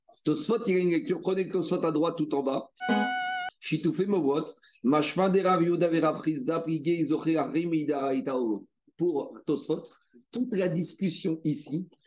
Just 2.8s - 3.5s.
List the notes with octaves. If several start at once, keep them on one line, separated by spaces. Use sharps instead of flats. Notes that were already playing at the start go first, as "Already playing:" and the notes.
Already playing: F#5
G#3 B3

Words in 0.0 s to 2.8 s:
Tosfot, il y a une lecture. Prenez Tosfot à droite tout en bas.